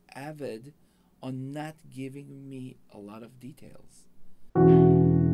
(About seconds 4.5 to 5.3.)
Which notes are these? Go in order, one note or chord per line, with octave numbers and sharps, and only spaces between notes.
E1 E2 C#3 E3 F#4